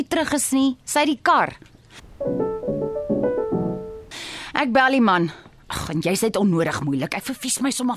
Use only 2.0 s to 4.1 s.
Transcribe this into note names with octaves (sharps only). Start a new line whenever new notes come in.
C#5
C#2 B2 F#3 C#4 B4
A4
B4
D2 D3 G#3 C#5
A4
D5
C#2 B2 G#3 D4 C#5
B4
A4
F#1 E2 B2 F#3 A3